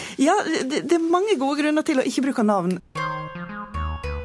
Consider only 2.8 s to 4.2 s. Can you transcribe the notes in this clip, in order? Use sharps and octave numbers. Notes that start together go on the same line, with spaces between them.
D#3 C5 C#5
F3
G#3
D#2 C#5
D2 B4